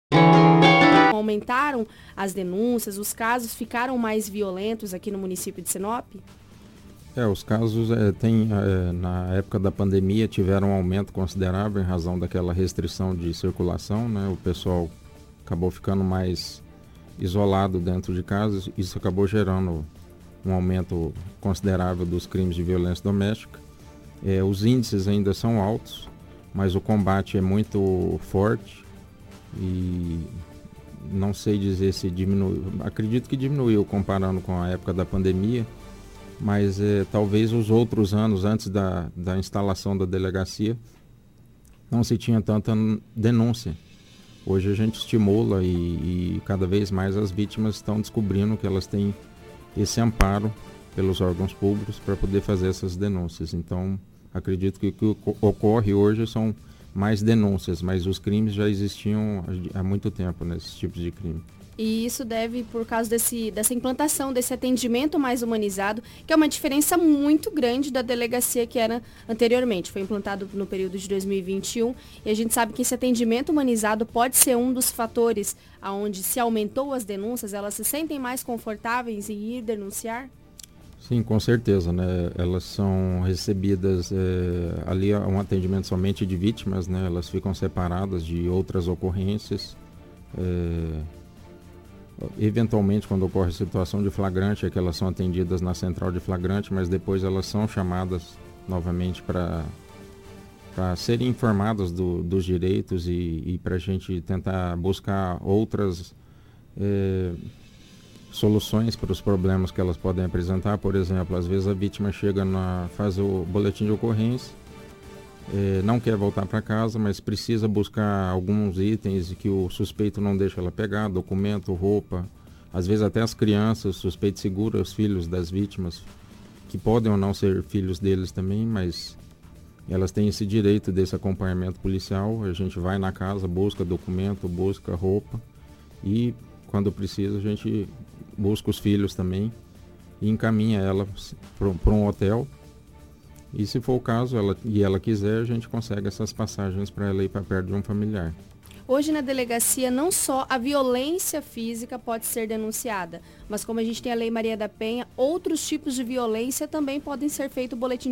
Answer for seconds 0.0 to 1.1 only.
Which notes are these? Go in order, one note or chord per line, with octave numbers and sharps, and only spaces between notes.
D3 E3 C#5
G#4 A#4 C6
C#5 F5 G5
D4 E4
D#4 G4 B4